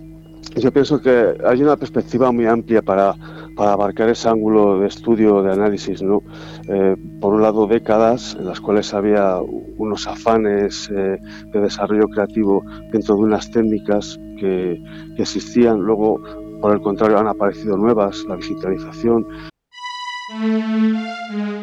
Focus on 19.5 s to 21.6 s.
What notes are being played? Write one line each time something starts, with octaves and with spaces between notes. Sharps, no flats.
B5
A3
F5
G#3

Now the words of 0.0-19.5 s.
Yo pienso que hay una perspectiva muy amplia para, para abarcar ese ángulo de estudio, de análisis. ¿no? Eh, por un lado, décadas en las cuales había unos afanes eh, de desarrollo creativo dentro de unas técnicas que, existían. Luego, por el contrario, han aparecido nuevas, la digitalización,